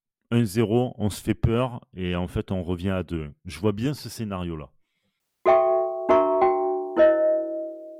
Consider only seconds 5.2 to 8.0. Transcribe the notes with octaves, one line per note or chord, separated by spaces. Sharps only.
F#4 A4 E5 G5 C#6
D4 F#4 A#4 E5 A#5 C#6
F#4 G5
E4 A#4 C5 D#5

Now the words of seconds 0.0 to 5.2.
1-0, on se fait peur et en fait, on revient à 2. Je vois bien ce scénario-là.